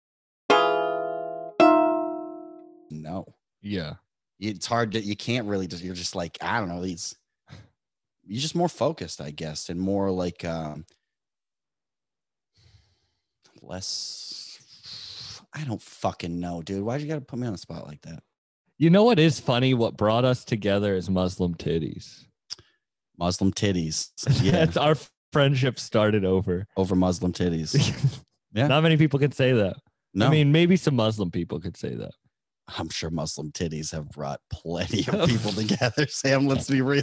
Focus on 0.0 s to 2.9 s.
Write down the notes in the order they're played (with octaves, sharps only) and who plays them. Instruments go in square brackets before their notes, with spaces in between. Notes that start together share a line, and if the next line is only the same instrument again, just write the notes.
[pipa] E3 F4 [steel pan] G#4
[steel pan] D#4 F4 [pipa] E5